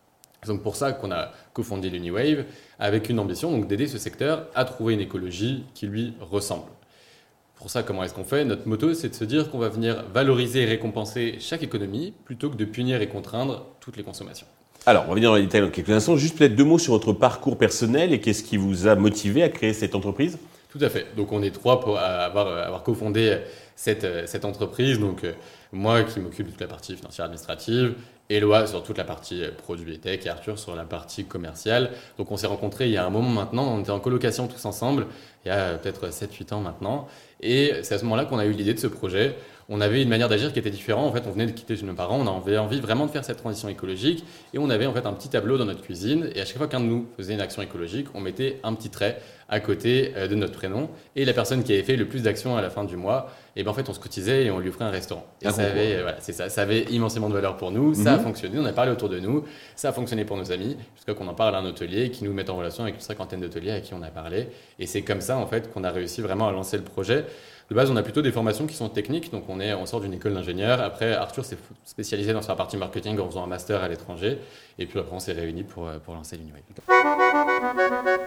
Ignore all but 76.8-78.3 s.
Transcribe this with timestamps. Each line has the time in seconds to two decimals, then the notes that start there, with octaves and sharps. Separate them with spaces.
76.89 F#4 B4 F#5
77.04 D4
77.18 F#4 B4 F#5
77.33 D4
77.47 F#4 B4 F#5
77.61 B3
77.76 F#4 C#5
77.90 B3
78.05 F#4 C#5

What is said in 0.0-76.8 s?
C'est donc pour ça qu'on a cofondé l'UniWave avec une ambition d'aider ce secteur à trouver une écologie qui lui ressemble. Pour ça, comment est-ce qu'on fait? Notre moto, c'est de se dire qu'on va venir valoriser et récompenser chaque économie plutôt que de punir et contraindre toutes les consommations. Alors, on va venir dans les détails dans quelques instants. Juste peut-être deux mots sur votre parcours personnel et qu'est-ce qui vous a motivé à créer cette entreprise? Tout à fait. Donc, on est trois pour avoir, avoir cofondé cette, cette entreprise. Donc, euh, moi qui m'occupe de toute la partie financière administrative, Eloi sur toute la partie produit et tech et Arthur sur la partie commerciale. Donc on s'est rencontrés il y a un moment maintenant, on était en colocation tous ensemble, il y a peut-être 7-8 ans maintenant. Et c'est à ce moment-là qu'on a eu l'idée de ce projet. On avait une manière d'agir qui était différente. En fait, on venait de quitter chez nos parents, on avait envie vraiment de faire cette transition écologique. Et on avait en fait un petit tableau dans notre cuisine. Et à chaque fois qu'un de nous faisait une action écologique, on mettait un petit trait à côté euh, de notre prénom. Et la personne qui avait fait le plus d'actions à la fin du mois, et eh ben en fait on se cotisait et on lui offrait un restaurant. Et ça avait, voilà, c'est ça, ça avait immensément de valeur pour nous, ça a mhm. fonctionné, on a parlé autour de nous, ça a fonctionné pour nos amis, jusqu'à qu'on en parle à un hôtelier qui nous met en relation avec une cinquantaine d'hôteliers à qui on a parlé. Et c'est comme ça en fait qu'on a réussi vraiment à lancer le projet. De base, on a plutôt des formations qui sont techniques, donc on, est, on sort d'une école d'ingénieur. Après, Arthur s'est spécialisé dans sa partie marketing en faisant un master à l'étranger. Et puis après, on s'est réunis pour, euh, pour lancer l'Uniway.